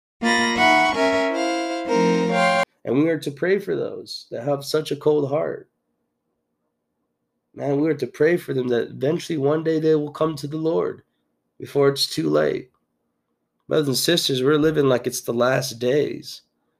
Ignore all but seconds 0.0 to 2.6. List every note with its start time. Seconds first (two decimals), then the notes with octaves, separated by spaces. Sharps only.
0.22 A#3 F4 D#5 B5 A6 A#6
0.56 D#4 E5 F#5 B5 C#6
0.95 C#4 A#4 E5 G#5
1.31 E4 C5 F5
1.87 F3 A3 C4 D#4 A#4 C5
2.32 C#5 F5 G5 C6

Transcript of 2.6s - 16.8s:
And we are to pray for those that have such a cold heart man, we are to pray for them that eventually one day they will come to the Lord before it's too late. Brothers and sisters, we're living like it's the last days.